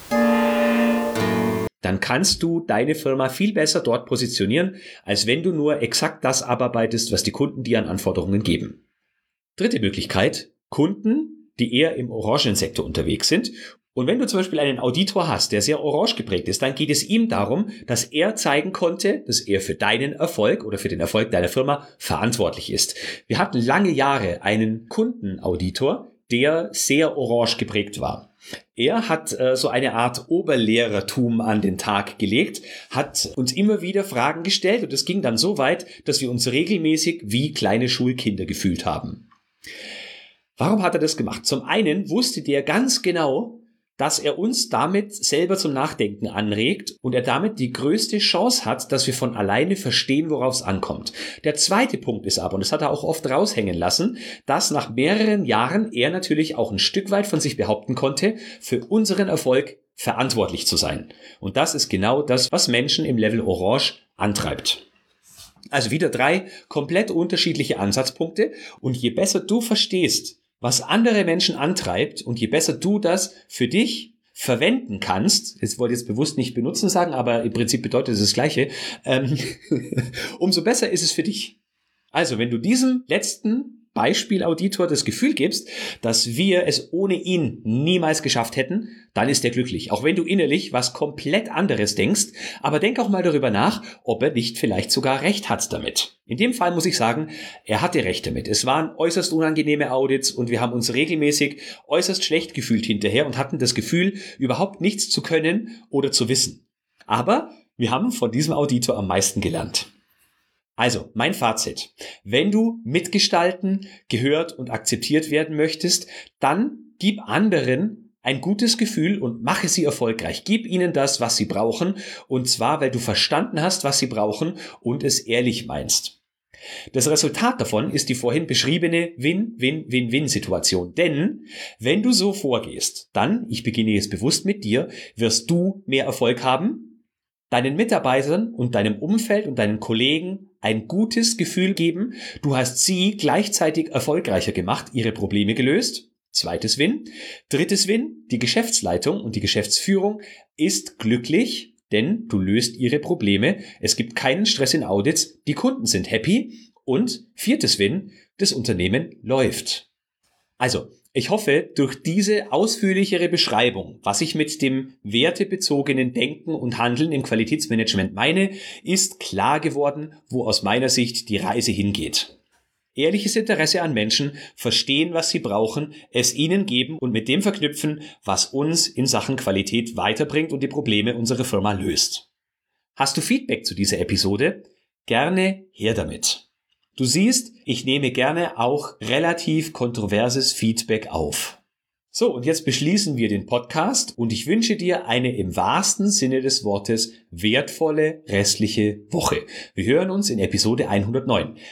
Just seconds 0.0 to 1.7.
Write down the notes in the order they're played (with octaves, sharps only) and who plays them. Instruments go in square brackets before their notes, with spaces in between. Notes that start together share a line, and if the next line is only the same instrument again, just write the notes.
[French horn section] A#2 D3 F3 [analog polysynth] A#3 [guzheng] G#4 [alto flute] D5
[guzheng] F#2 A2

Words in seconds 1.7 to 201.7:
dann kannst du deine Firma viel besser dort positionieren, als wenn du nur exakt das abarbeitest, was die Kunden dir an Anforderungen geben. Dritte Möglichkeit, Kunden, die eher im Orangensektor unterwegs sind. Und wenn du zum Beispiel einen Auditor hast, der sehr orange geprägt ist, dann geht es ihm darum, dass er zeigen konnte, dass er für deinen Erfolg oder für den Erfolg deiner Firma verantwortlich ist. Wir hatten lange Jahre einen Kundenauditor, der sehr orange geprägt war. Er hat äh, so eine Art Oberlehrertum an den Tag gelegt, hat uns immer wieder Fragen gestellt und es ging dann so weit, dass wir uns regelmäßig wie kleine Schulkinder gefühlt haben. Warum hat er das gemacht? Zum einen wusste der ganz genau, dass er uns damit selber zum Nachdenken anregt und er damit die größte Chance hat, dass wir von alleine verstehen, worauf es ankommt. Der zweite Punkt ist aber, und das hat er auch oft raushängen lassen, dass nach mehreren Jahren er natürlich auch ein Stück weit von sich behaupten konnte, für unseren Erfolg verantwortlich zu sein. Und das ist genau das, was Menschen im Level Orange antreibt. Also wieder drei komplett unterschiedliche Ansatzpunkte. Und je besser du verstehst, was andere Menschen antreibt und je besser du das für dich verwenden kannst, jetzt wollte ich es bewusst nicht benutzen sagen, aber im Prinzip bedeutet es das Gleiche, ähm, umso besser ist es für dich. Also, wenn du diesem letzten Beispielauditor das Gefühl gibst, dass wir es ohne ihn niemals geschafft hätten, dann ist er glücklich. Auch wenn du innerlich was komplett anderes denkst, aber denk auch mal darüber nach, ob er nicht vielleicht sogar recht hat damit. In dem Fall muss ich sagen, er hatte recht damit. Es waren äußerst unangenehme Audits und wir haben uns regelmäßig äußerst schlecht gefühlt hinterher und hatten das Gefühl, überhaupt nichts zu können oder zu wissen. Aber wir haben von diesem Auditor am meisten gelernt. Also, mein Fazit. Wenn du mitgestalten, gehört und akzeptiert werden möchtest, dann gib anderen ein gutes Gefühl und mache sie erfolgreich. Gib ihnen das, was sie brauchen, und zwar, weil du verstanden hast, was sie brauchen und es ehrlich meinst. Das Resultat davon ist die vorhin beschriebene Win-Win-Win-Win-Situation. Denn wenn du so vorgehst, dann, ich beginne jetzt bewusst mit dir, wirst du mehr Erfolg haben, deinen Mitarbeitern und deinem Umfeld und deinen Kollegen ein gutes Gefühl geben. Du hast sie gleichzeitig erfolgreicher gemacht, ihre Probleme gelöst. Zweites Win. Drittes Win. Die Geschäftsleitung und die Geschäftsführung ist glücklich, denn du löst ihre Probleme. Es gibt keinen Stress in Audits. Die Kunden sind happy. Und viertes Win. Das Unternehmen läuft. Also, ich hoffe, durch diese ausführlichere Beschreibung, was ich mit dem wertebezogenen Denken und Handeln im Qualitätsmanagement meine, ist klar geworden, wo aus meiner Sicht die Reise hingeht. Ehrliches Interesse an Menschen, verstehen, was sie brauchen, es ihnen geben und mit dem verknüpfen, was uns in Sachen Qualität weiterbringt und die Probleme unserer Firma löst. Hast du Feedback zu dieser Episode? Gerne her damit. Du siehst, ich nehme gerne auch relativ kontroverses Feedback auf. So, und jetzt beschließen wir den Podcast und ich wünsche dir eine im wahrsten Sinne des Wortes wertvolle restliche Woche. Wir hören uns in Episode 109.